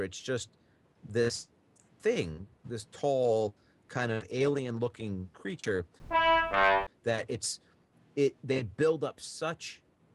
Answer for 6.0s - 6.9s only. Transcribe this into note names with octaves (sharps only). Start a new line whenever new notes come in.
E4
G2